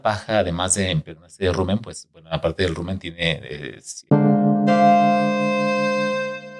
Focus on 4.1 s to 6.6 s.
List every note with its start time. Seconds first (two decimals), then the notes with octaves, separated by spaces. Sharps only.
4.11 D3 G#3 A#3 D4 C5
4.68 C5 E5 F5 D6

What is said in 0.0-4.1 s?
paja, además de impregnarse de rumen, pues bueno, aparte del rumen tiene